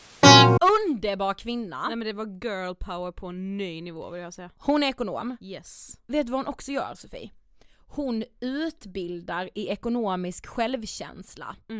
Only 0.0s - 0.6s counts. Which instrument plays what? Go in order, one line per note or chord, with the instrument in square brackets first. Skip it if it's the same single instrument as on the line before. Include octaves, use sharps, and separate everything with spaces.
[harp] A#2 F#3 C4 F#4 [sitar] C#4